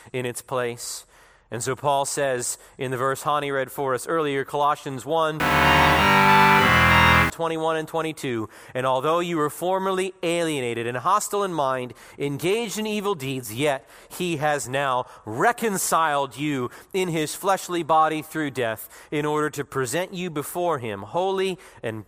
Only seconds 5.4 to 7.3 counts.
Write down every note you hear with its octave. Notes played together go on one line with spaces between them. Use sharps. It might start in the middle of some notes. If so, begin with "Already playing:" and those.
Already playing: D#2 D3 F#3 B3 D#4
A#5
G2 D3 G3 B3 A#5
A5
E2 B2 G#3 C4 B5
A#5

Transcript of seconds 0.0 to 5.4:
in its place. And so Paul says in the verse Hani read for us earlier, Colossians 1